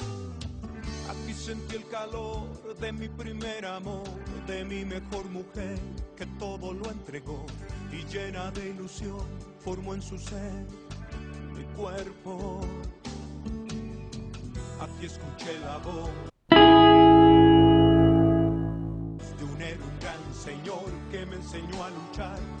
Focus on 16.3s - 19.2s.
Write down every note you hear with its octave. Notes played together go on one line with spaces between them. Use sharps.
A1 E4 G#4